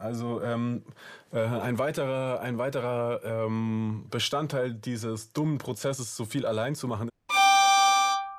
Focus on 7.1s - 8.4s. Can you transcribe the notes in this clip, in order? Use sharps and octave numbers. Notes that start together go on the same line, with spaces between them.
G5 D6